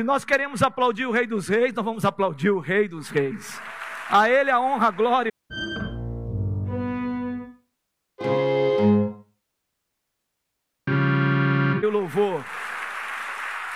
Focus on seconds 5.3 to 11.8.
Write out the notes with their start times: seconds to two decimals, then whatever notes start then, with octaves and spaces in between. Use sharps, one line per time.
5.53 G6
5.82 A#1
6.25 G1
6.69 B3
8.21 C#3 F4 G#4 C5
8.78 G#2
10.87 C#3 F3 G3